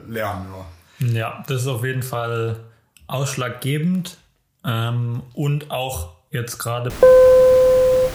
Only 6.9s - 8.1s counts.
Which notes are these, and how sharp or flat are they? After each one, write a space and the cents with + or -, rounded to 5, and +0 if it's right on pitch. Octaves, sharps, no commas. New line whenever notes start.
C5 -35